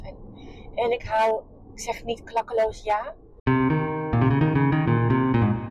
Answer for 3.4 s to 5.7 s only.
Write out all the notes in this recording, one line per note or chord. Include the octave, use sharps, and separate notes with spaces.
C3
D#3
A#2
C3
C#3
D#3
C#3
D#3
A#2
C3
A#2
G#2